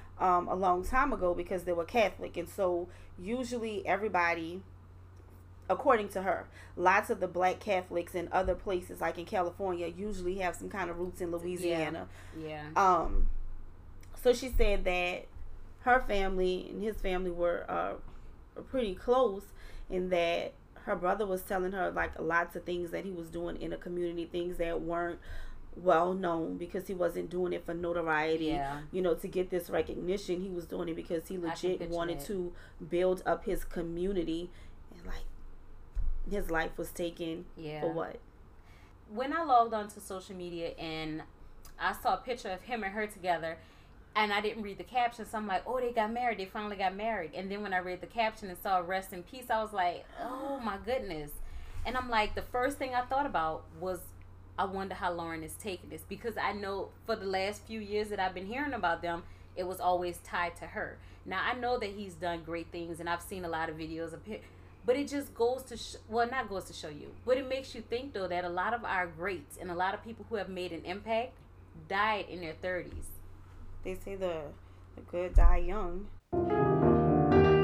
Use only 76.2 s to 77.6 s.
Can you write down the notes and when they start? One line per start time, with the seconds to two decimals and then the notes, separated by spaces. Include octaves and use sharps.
76.32 C2 F4
76.50 G#4
76.58 C3 D#3
76.66 G4
76.82 D#2 F4
77.07 D3
77.31 D#2 G4
77.44 G4